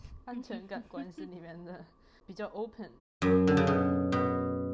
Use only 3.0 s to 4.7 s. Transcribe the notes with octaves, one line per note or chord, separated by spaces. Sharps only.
F#2
D3
C#3
B2
B2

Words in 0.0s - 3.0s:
安全感关系里面的 比较 open。